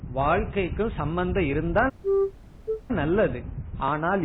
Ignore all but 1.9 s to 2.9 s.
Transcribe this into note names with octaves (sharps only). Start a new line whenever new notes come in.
G4
A4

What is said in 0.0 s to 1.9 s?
வாழ்க்கைக்கும் சம்பந்தம் இருந்தால்